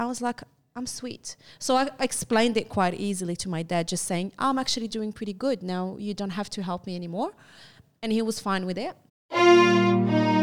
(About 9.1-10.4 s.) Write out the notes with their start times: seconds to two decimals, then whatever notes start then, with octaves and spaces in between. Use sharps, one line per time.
9.35 A#2 G3 F4
10.09 D#4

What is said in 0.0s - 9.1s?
I was like, I'm sweet. So I explained it quite easily to my dad, just saying, I'm actually doing pretty good. Now you don't have to help me anymore. And he was fine with it.